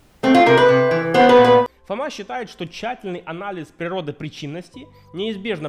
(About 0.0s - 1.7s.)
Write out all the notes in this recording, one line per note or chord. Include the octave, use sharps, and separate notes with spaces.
A3 C4
F4
C3 A#4
B4
C3
E3
B3 C5
B4
A#2
B4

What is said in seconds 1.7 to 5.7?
Фома считает, что тщательный анализ природы причинности неизбежно